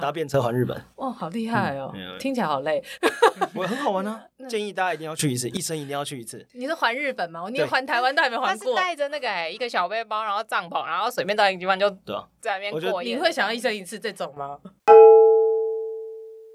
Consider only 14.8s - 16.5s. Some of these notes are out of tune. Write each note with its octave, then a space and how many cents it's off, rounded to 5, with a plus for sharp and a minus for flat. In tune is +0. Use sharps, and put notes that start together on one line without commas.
A4 +15 E5 +0 G#5 +0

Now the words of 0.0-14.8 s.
搭便车环日本，哇，好厉害哦！听起来好累，我很好玩啊！建议大家一定要去一次，一生一定要去一次。你是环日本吗？你环台湾都还没环过。他是带着那个哎，一个小背包，然后帐篷，然后随便到一个地方就对啊，在那边过夜。你会想要一生一次这种吗？